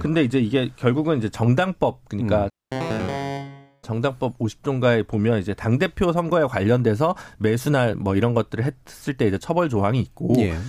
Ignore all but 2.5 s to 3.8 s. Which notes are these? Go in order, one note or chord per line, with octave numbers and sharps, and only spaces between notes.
C3
E3
A2
F#2
C#3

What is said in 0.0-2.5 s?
근데 이제 이게 결국은 이제 정당법 그러니까 음.